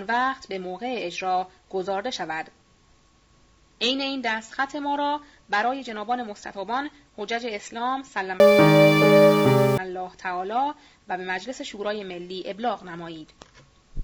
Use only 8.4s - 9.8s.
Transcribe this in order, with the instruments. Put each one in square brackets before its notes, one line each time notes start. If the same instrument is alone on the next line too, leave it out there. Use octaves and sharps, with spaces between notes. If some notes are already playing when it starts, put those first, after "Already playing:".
Already playing: [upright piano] G#3 [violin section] D5
[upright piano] D#3
G#3
C3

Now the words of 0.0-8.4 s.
وقت به موقع اجرا گذارده شود. عین این دستخط ما را برای جنابان مستطابان حجج اسلام سلم